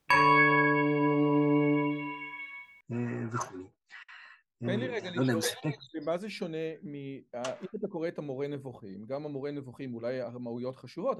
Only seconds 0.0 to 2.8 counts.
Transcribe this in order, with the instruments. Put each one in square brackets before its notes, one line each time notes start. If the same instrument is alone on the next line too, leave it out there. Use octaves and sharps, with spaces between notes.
[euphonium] D3 [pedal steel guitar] C#5 [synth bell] B5